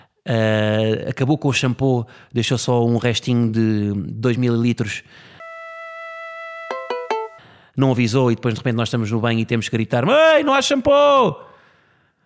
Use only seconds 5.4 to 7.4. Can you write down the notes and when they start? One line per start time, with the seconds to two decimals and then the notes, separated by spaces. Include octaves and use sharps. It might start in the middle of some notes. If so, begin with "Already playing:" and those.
Already playing: E5
6.71 C5
6.90 B4
7.10 A4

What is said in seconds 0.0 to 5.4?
uh, acabou com o shampoo, deixou só um restinho de 2 mililitros,